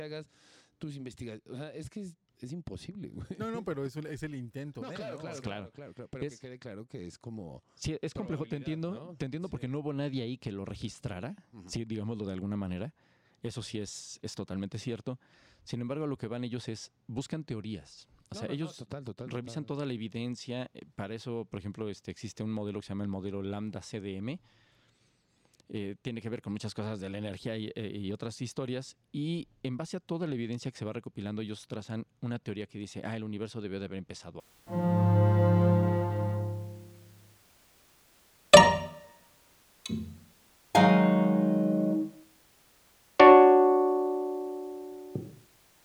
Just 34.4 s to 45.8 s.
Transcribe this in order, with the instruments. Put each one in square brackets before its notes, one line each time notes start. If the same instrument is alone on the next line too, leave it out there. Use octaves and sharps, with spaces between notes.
[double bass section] G#2 F3
[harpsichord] D5 A#5
[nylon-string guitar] D#3 F#3 G#3 D#4 F5 G#5
[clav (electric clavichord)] D4 F#4 C#5